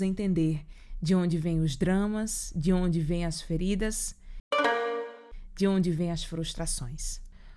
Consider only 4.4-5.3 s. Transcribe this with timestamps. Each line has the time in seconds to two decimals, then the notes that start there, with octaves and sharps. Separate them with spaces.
4.52 D5
4.58 D4
4.64 A#3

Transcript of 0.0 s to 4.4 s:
entender de onde vêm os dramas, de onde vêm as feridas,